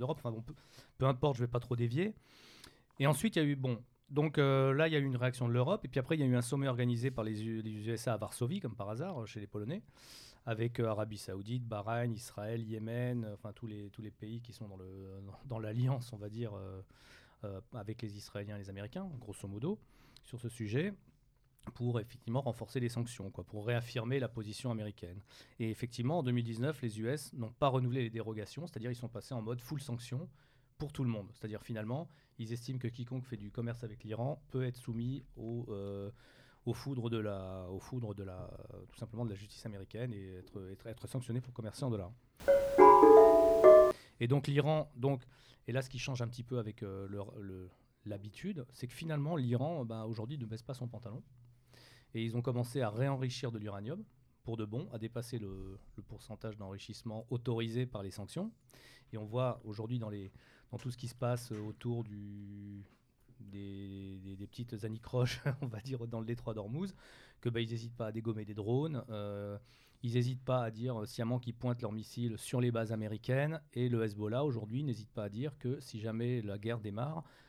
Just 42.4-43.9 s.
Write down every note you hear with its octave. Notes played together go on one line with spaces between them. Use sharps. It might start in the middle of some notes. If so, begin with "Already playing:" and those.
C#5
D4 F#4 G#4 G#5 A#5 B5
D4 D#4 A4
E5
F#4 D#5 D6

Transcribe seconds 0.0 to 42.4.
Europe. Peu, importe, je ne vais pas trop dévier. Et ensuite, il y a eu, bon, donc là, il y a eu une réaction de l'Europe, et puis après, il y a eu un sommet organisé par les, USA à Varsovie, comme par hasard, chez les Polonais, avec euh, Arabie Saoudite, Bahreïn, Israël, Yémen, euh, enfin tous les, tous les pays qui sont dans, le, dans l'alliance, on va dire, euh, avec les Israéliens et les Américains, grosso modo, sur ce sujet pour effectivement renforcer les sanctions, quoi, pour réaffirmer la position américaine. Et effectivement, en 2019, les US n'ont pas renouvelé les dérogations, c'est-à-dire ils sont passés en mode full sanction pour tout le monde. C'est-à-dire finalement, ils estiment que quiconque fait du commerce avec l'Iran peut être soumis au, euh, aux foudres de la, de la, tout simplement de la justice américaine et être, être, sanctionné pour commercer en dollars.